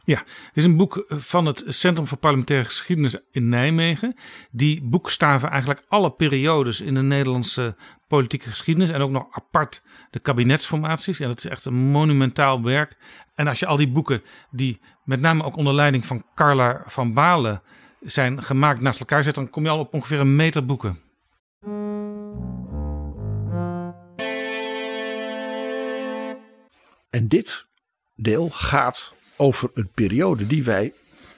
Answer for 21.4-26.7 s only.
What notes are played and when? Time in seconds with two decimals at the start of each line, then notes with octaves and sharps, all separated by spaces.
21.65 G#3
22.33 B1
22.68 D2
23.15 G#1
23.50 F3
24.19 A3 C4